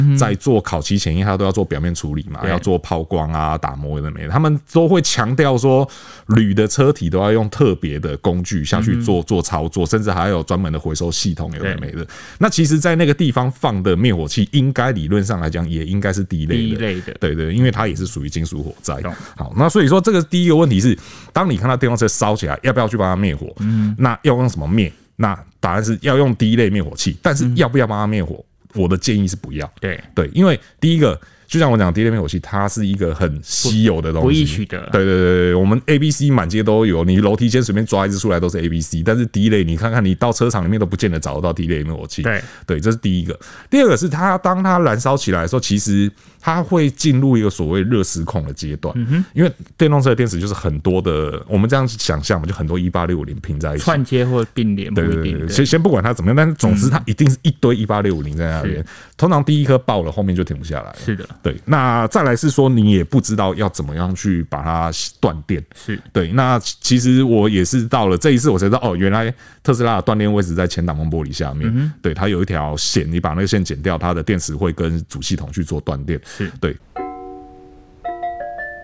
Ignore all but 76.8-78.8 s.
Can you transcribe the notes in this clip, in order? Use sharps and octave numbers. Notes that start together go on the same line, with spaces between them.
D4 F#4 A#4 F#5
F4 A#4 F5
F5
D5
D#5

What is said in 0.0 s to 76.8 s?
在做烤漆前，因为它都要做表面处理嘛，要做抛光啊、打磨的没的，他们都会强调说铝的车体都要用特别的工具下去做做操作，甚至还有专门的回收系统，有的没的。那其实，在那个地方放的灭火器，应该理论上来讲也应该是第一类的，对对，因为它也是属于金属火灾。好，那所以说这个第一个问题是，当你看到电动车烧起来，要不要去帮它灭火？嗯，那要用什么灭？那答案是要用第一类灭火器，但是要不要帮它灭火？我的建议是不要。对对，因为第一个。就像我讲，第一类灭火器它是一个很稀有的东西，不易取得。对对对对，我们 A、B、C 满街都有，你楼梯间随便抓一只出来都是 A、B、C。但是第一类，你看看你到车厂里面都不见得找得到第一类灭火器。对对，这是第一个。第二个是它当它燃烧起来的时候，其实它会进入一个所谓热失控的阶段。嗯哼，因为电动车的电池就是很多的，我们这样想象嘛，就很多一八六五零拼在一起，串接或并联。对对对，先先不管它怎么样，但是总之它一定是一堆一八六五零在那边。通常第一颗爆了，后面就停不下来。是的，对，那。再来是说，你也不知道要怎么样去把它断电，是对。那其实我也是到了这一次，我才知道哦，原来特斯拉的断电位置在前挡风玻璃下面。嗯、对，它有一条线，你把那个线剪掉，它的电池会跟主系统去做断电。是对。